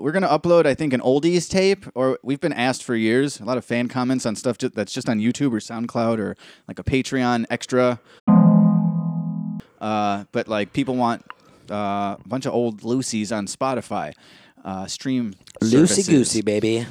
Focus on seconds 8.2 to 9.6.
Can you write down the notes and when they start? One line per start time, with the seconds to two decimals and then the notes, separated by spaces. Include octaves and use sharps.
8.27 E3 F3 G#3 B3